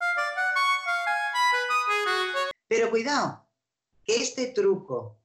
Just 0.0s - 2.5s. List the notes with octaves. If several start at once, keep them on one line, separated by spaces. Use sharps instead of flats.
F5
D5
F#5
C#6
F5
G#5
B5
B4
D#6
G#4
F#4
C#5